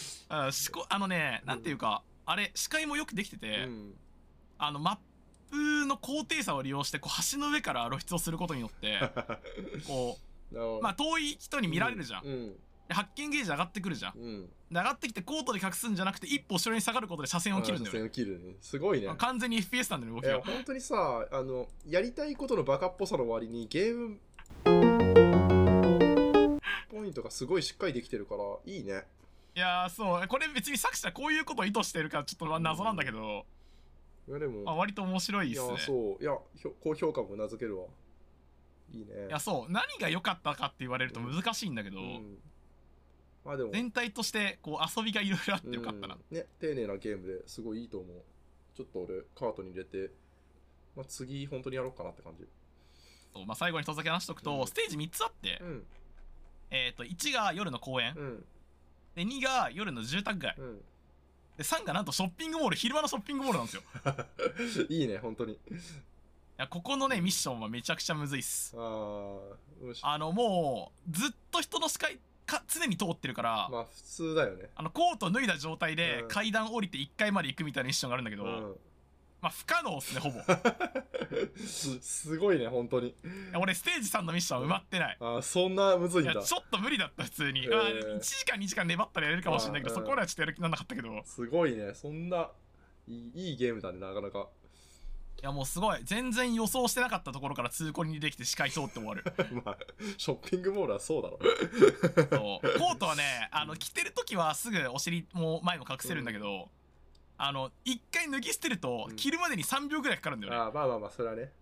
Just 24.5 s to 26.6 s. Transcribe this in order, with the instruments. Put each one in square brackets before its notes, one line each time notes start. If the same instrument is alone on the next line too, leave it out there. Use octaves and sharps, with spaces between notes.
[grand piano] F3 [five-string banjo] G#4
[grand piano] A#3 [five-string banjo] A#4
[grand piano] F#2 [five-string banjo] A#4
[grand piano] F3 [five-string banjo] A#4
[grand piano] F#2 [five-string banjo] F#4
[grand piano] F#2 [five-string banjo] F#4
[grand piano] F#2 [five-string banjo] A#4
[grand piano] F3 [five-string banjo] B4
[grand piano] D4 [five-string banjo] A#4
[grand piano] D4 [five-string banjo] B4
[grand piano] D4 [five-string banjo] G#4